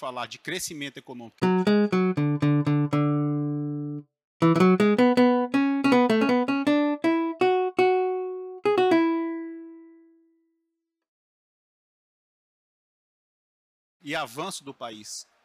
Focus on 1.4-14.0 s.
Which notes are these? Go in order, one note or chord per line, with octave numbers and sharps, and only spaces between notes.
F#3
G#3
F#3
D3
D3
D3
D3
E3
E3
F#3
G#3
B3
B3
C#4
C#4
B3
A3
C#4
B3
C#4
D4
E4
F#4
F#4
G#4
F#4
E4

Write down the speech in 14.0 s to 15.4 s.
e avanço do país